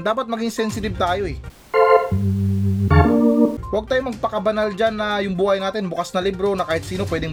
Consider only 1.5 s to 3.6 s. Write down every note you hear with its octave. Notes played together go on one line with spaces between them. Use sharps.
A4 C5 F5 C6
G2
E2 D3 G#4 F5 A5 C#6
A#3 D4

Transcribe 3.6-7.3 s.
Huwag tayo magpakabanal dyan na yung buhay natin bukas na libro na kahit sino pwedeng